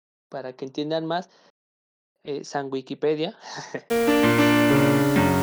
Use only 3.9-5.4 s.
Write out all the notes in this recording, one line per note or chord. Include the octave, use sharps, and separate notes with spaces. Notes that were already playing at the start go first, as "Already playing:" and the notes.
Already playing: A#3
D4
A#2
D4
C#3
F#2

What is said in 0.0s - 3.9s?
para que entiendan más, eh, San Wikipedia